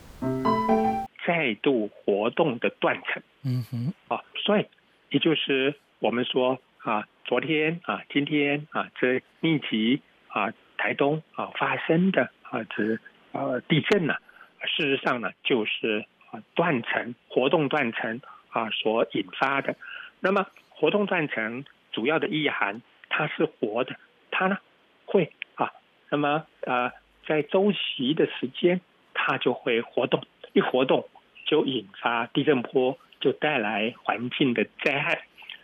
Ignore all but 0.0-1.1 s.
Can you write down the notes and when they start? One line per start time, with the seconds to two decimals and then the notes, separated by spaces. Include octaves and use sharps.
0.22 C3
0.45 A3 B5
0.68 A3 G5
0.84 G5